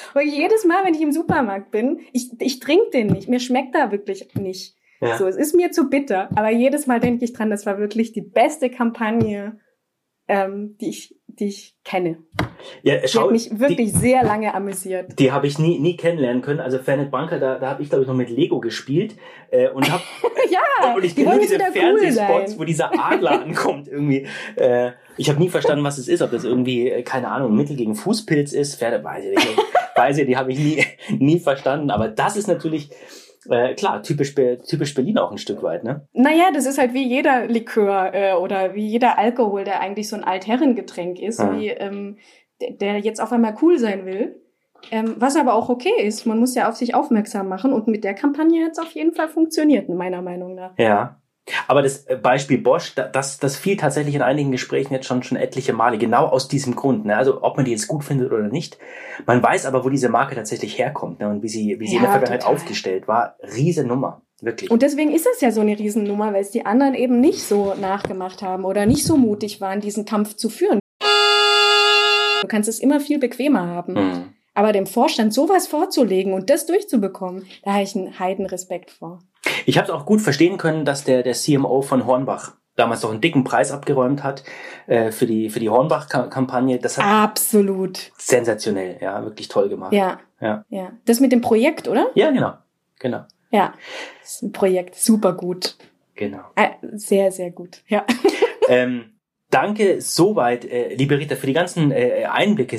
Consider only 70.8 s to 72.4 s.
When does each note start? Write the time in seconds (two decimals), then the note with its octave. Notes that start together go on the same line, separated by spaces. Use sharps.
71.02 G#4 F5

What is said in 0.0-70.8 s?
Und jedes Mal, wenn ich im Supermarkt bin, ich, ich trinke den nicht. Mir schmeckt da wirklich nicht. Ja. So, es ist mir zu bitter. Aber jedes Mal denke ich dran, das war wirklich die beste Kampagne, ähm, die ich die ich kenne. Ja, schau, die hat mich wirklich die, sehr lange amüsiert. Die habe ich nie, nie kennenlernen können. Also Fernet Branca, da, da habe ich glaube ich noch mit Lego gespielt äh, und habe ja, und ich kenne nur diese Fernsehspots, cool wo dieser Adler ankommt irgendwie. Äh, ich habe nie verstanden, was es ist, ob das irgendwie äh, keine Ahnung Mittel gegen Fußpilz ist. Pferde weiß ich nicht. weiß ich, die habe ich nie nie verstanden. Aber das ist natürlich äh, klar, typisch, typisch Berlin auch ein Stück weit, ne? Naja, das ist halt wie jeder Likör äh, oder wie jeder Alkohol, der eigentlich so ein Altherrengetränk ist, ja. wie ähm, der jetzt auf einmal cool sein will. Ähm, was aber auch okay ist. Man muss ja auf sich aufmerksam machen und mit der Kampagne hat es auf jeden Fall funktioniert, meiner Meinung nach. Ja. Aber das äh, Beispiel Bosch, das, das fiel tatsächlich in einigen Gesprächen jetzt schon, schon etliche Male, genau aus diesem Grund. Ne? Also ob man die jetzt gut findet oder nicht. Man weiß aber, wo diese Marke tatsächlich herkommt ne? und wie sie, wie sie ja, in der Vergangenheit total. aufgestellt war. Riesennummer. Wirklich. Und deswegen ist es ja so eine Riesennummer, weil es die anderen eben nicht so nachgemacht haben oder nicht so mutig waren, diesen Kampf zu führen.